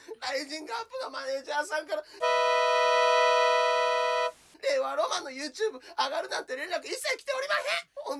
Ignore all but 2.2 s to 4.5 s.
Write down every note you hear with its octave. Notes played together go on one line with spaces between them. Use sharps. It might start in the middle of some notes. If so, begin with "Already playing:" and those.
B4 D#5 E5